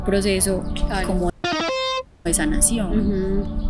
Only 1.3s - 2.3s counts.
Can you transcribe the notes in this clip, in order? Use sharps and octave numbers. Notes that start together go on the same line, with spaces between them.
F4
D#4
E4
C5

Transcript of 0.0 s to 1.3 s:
proceso como